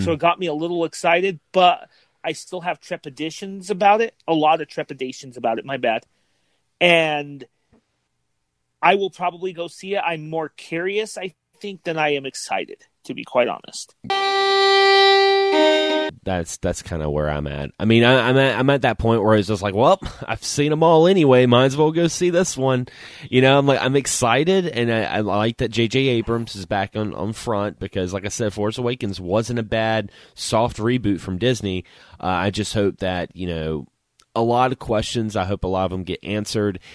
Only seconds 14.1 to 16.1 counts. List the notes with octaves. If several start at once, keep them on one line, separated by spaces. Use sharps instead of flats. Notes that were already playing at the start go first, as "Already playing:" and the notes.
Already playing: G4
D#4